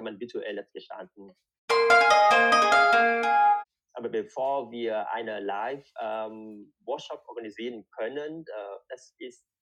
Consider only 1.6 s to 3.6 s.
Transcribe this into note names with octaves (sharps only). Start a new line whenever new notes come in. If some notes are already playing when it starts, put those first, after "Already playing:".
A#3 C6
F5
G#4
D#5
A#3 C5
D#5
G#4
F5
A#3
G#4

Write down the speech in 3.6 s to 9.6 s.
Aber bevor wir eine Live-Workshop ähm, organisieren können, äh, das ist